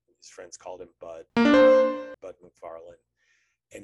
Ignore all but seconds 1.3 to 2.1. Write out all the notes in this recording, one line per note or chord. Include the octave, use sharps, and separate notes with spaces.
A#3
D4
C5